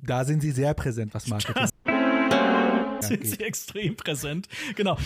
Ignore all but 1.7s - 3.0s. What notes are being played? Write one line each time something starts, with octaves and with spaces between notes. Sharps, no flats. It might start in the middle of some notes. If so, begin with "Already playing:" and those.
A3 C4 C#4 E4
G3 A#3 C#4 F#4